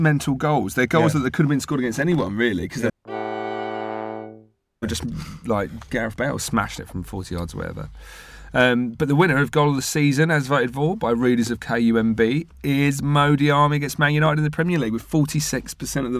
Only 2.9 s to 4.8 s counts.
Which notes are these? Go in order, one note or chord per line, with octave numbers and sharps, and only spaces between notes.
A2 G4 F#5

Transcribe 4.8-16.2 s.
were just like Gareth Bale smashing it from 40 yards or whatever. Um, but the winner of goal of the season, as voted for by readers of KUMB, is Mo Diamé against Man United in the Premier League with 46% of the